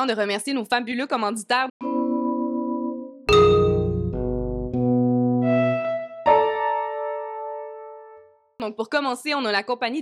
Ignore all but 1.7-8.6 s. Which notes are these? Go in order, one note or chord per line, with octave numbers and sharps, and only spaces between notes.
B3 C#4 E4 C5 D5 B5
B1 F#2 D#3 F3 G#4 D#6
G1 B2
B2 B3
E5
A4 D5 A#5